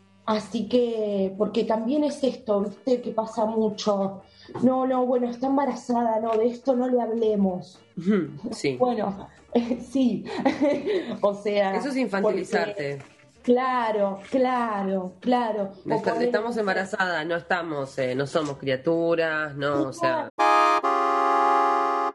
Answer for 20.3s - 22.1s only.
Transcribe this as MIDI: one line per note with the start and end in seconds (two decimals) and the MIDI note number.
20.39 20.78 63
20.39 20.78 65
20.39 20.78 68
20.39 20.78 75
20.39 20.78 80
20.39 20.78 86
20.83 22.09 61
20.83 22.09 65
20.83 22.09 67
20.83 22.09 68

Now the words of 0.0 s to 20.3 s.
así que, porque también es esto, ¿viste? Que pasa mucho no, no, bueno, está embarazada, no, de esto no le hablemos. Sí. Bueno, sí, o sea... Eso es infantilizarte. claro, claro, claro. estamos embarazadas, no estamos, eh, no somos criaturas, no, o sea...